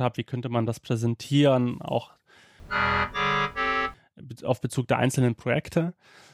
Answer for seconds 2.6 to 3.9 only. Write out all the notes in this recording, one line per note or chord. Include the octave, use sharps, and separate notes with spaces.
E2 B2 G3 G#4 F6 F#6
D3 G3 G#4 C#5 D6 A#6
C4 G4 A4 C#5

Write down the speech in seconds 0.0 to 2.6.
habe, wie könnte man das präsentieren, auch